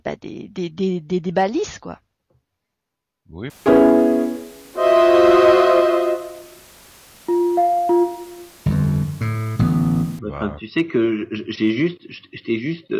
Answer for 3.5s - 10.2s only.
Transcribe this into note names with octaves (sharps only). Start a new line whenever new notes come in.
B3 C#4 E4 G#4
F4 F#4 C5 D#5 E5
F4
F5
F4
G1 F2
A2
A1 G2 D3 B3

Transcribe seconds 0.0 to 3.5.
bah, des, des, des, des débats lisses, quoi. oui,